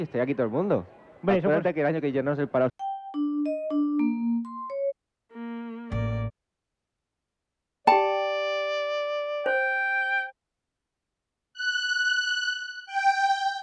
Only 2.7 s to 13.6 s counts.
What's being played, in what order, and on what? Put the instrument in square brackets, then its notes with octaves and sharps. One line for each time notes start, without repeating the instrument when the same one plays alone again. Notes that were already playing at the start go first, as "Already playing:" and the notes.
[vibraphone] G5
D4
D#5
D4
A#3
C6
C#5
[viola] A#3
[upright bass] A1 [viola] A#3 D5
[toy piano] G4 G5 [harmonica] D5 [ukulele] A5
[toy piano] C5 [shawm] G5
[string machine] F#6
G5